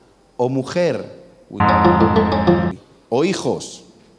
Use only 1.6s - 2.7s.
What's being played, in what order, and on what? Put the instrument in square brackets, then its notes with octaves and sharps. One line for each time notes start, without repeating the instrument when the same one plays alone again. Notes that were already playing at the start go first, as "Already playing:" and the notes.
Already playing: [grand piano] F2 G#2
[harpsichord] C#4
F3
A2
A3
C#4
F3